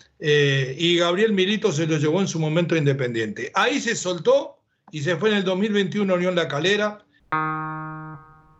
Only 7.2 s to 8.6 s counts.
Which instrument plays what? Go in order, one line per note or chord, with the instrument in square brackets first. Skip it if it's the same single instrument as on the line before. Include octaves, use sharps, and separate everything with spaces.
[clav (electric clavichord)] D#3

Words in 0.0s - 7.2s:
eh, y Gabriel Milito se lo llevó en su momento independiente. Ahí se soltó y se fue en el 2021 a Unión La Calera,